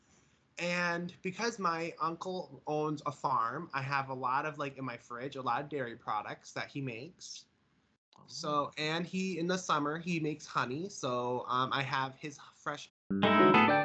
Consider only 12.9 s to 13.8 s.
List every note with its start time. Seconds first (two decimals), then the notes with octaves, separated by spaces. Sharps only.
13.11 G2
13.23 G2 G#3 A3 D#4 E4
13.38 D3 E3 F#3
13.54 A2 B3 G#4 A4
13.68 D3 D4 D5 G5